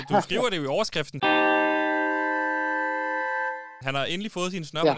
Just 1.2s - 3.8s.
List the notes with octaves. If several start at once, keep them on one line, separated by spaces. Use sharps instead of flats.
D#4 G4 C5 A5 B5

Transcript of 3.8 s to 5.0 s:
Han har endelig fået sine snørbånd. Ja.